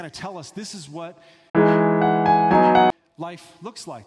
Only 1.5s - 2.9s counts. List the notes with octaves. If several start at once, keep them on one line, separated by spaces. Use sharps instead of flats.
E3 G#3 D#4
F#5
G#5
F#3 B3 D#4 G#5
F#5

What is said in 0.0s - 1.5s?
of tell us this is what